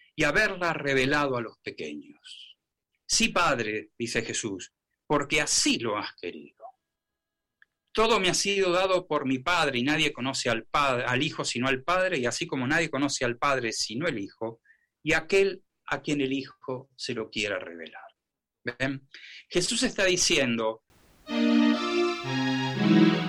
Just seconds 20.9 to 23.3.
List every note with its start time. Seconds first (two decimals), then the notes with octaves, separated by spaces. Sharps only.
21.25 A#3 D4 D#5
21.71 F4 D6 E6
22.23 C3 G#5 A#5
22.72 E3 F#3 G#3 D#4 E4 F#4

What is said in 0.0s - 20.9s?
y haberlas revelado a los pequeños. Sí, Padre, dice Jesús, porque así lo has querido. Todo me ha sido dado por mi Padre y nadie conoce al, padre, al Hijo sino al Padre, y así como nadie conoce al Padre sino el Hijo, y aquel a quien el Hijo se lo quiera revelar. Jesús está diciendo,